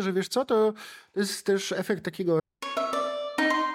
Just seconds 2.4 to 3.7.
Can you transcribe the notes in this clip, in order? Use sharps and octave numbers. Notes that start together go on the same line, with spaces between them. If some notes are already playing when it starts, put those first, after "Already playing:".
C#5
E5
D5
D#4
C6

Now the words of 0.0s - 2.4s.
że wiesz co, to jest też efekt takiego